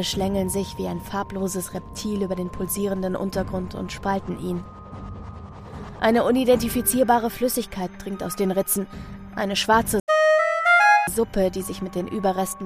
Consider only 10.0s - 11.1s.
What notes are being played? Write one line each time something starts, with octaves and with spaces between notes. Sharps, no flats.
D#5
E5
F5
G#5